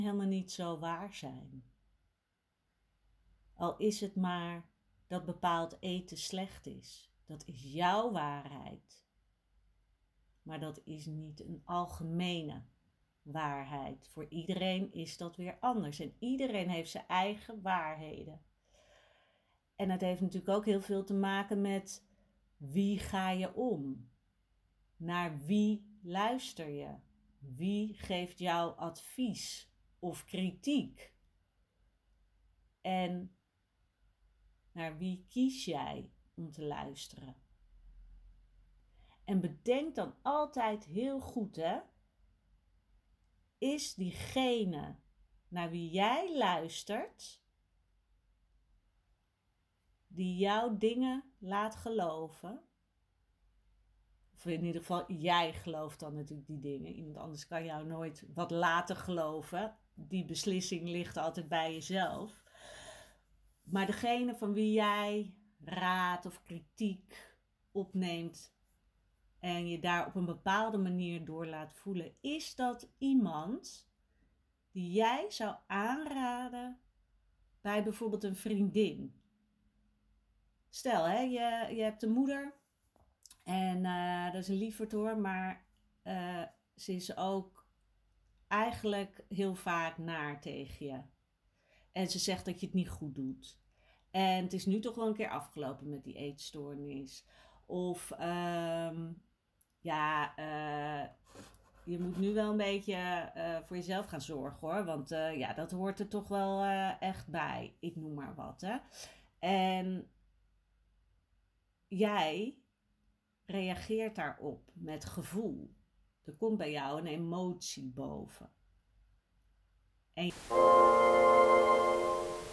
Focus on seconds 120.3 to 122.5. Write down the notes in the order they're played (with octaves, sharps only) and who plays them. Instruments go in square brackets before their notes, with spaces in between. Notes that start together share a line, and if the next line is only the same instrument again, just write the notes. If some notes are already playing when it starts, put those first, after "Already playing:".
[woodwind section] F2 A#2 F4 C6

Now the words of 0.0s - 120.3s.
helemaal niet zo waar zijn. Al is het maar dat bepaald eten slecht is. Dat is jouw waarheid. Maar dat is niet een algemene waarheid. Voor iedereen is dat weer anders. En iedereen heeft zijn eigen waarheden. En het heeft natuurlijk ook heel veel te maken met wie ga je om? Naar wie luister je? Wie geeft jou advies of kritiek? En naar wie kies jij om te luisteren? En bedenk dan altijd heel goed, hè? Is diegene naar wie jij luistert, die jouw dingen laat geloven. Of in ieder geval, jij gelooft dan natuurlijk die dingen. Iemand anders kan jou nooit wat laten geloven. Die beslissing ligt altijd bij jezelf. Maar degene van wie jij raad of kritiek opneemt en je daar op een bepaalde manier door laat voelen, is dat iemand die jij zou aanraden bij bijvoorbeeld een vriendin Stel, hè, je, je hebt een moeder en uh, dat is een lieverd hoor, maar uh, ze is ook eigenlijk heel vaak naar tegen je. En ze zegt dat je het niet goed doet. En het is nu toch wel een keer afgelopen met die eetstoornis. Of um, ja, uh, je moet nu wel een beetje voor jezelf gaan zorgen hoor. Want ja, dat hoort er toch wel echt bij. Ik noem maar wat. Hè. En jij reageert daarop met gevoel. Er komt bij jou een emotie boven. En